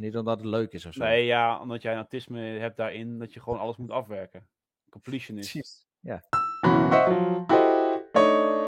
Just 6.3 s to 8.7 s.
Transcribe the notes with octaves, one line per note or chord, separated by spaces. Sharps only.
E6
F#1 B2 E3 C#4 F#4 B5
C5 D#5 E5 F#5 C#6
F3 F#3
E4 F#4 G4 A4 C5 D#5
A3 D4 D#4 C#5 D#5